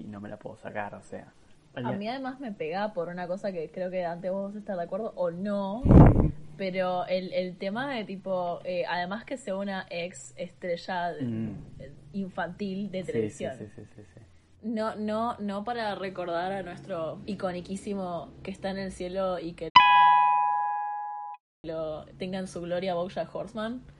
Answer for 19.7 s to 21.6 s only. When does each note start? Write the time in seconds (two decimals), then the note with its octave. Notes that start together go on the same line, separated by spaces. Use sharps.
19.76 G#5 B5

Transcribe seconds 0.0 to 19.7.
no me la puedo sacar, o sea. A mí además me pega por una cosa que creo que antes vos estás de acuerdo o no, pero el, el tema de tipo, eh, además que sea una ex estrella mm. infantil de televisión. Sí, sí, sí, no, no, no para recordar a nuestro iconiquísimo que está en el cielo y que